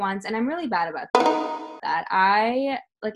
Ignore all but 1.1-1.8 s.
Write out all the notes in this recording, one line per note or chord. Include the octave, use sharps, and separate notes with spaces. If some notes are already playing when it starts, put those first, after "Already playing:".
B3
E3
D#4